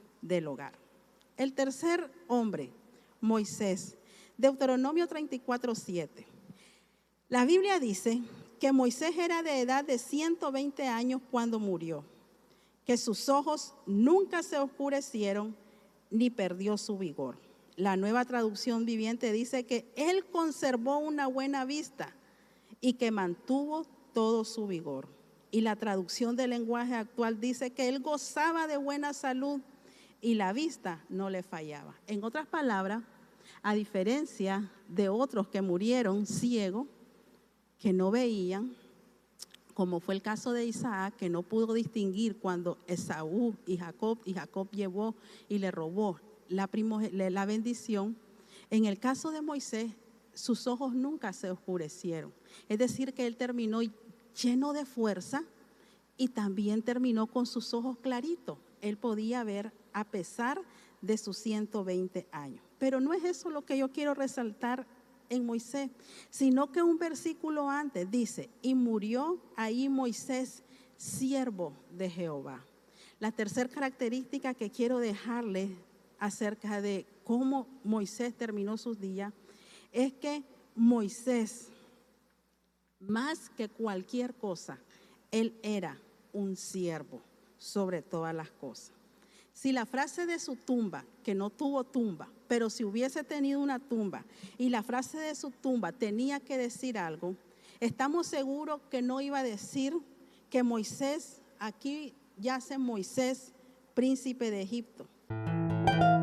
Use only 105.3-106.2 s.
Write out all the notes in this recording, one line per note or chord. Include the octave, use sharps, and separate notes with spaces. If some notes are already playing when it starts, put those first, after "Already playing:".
Already playing: A2
E3
A2
E3 G5
F5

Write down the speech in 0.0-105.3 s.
del hogar. El tercer hombre, Moisés, Deuteronomio 34, 7. La Biblia dice que Moisés era de edad de 120 años cuando murió, que sus ojos nunca se oscurecieron ni perdió su vigor. La nueva traducción viviente dice que él conservó una buena vista y que mantuvo todo su vigor. Y la traducción del lenguaje actual dice que él gozaba de buena salud y la vista no le fallaba. En otras palabras, a diferencia de otros que murieron ciegos, que no veían, como fue el caso de Isaac, que no pudo distinguir cuando Esaú y Jacob, y Jacob llevó y le robó la, la bendición. En el caso de Moisés, sus ojos nunca se oscurecieron. Es decir, que él terminó lleno de fuerza y también terminó con sus ojos claritos. Él podía ver a pesar de sus 120 años. Pero no es eso lo que yo quiero resaltar en Moisés, sino que un versículo antes dice, y murió ahí Moisés, siervo de Jehová. La tercera característica que quiero dejarle acerca de cómo Moisés terminó sus días es que Moisés, más que cualquier cosa, él era un siervo sobre todas las cosas. Si la frase de su tumba, que no tuvo tumba, pero si hubiese tenido una tumba y la frase de su tumba tenía que decir algo, estamos seguros que no iba a decir que Moisés, aquí yace Moisés, príncipe de Egipto.